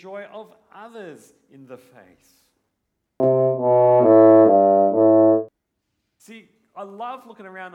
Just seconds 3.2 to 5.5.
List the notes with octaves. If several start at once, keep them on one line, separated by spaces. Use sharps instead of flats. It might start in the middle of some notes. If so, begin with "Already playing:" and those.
Already playing: C3
B2
A2
G2
A2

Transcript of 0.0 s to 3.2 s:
joy of others in the faith.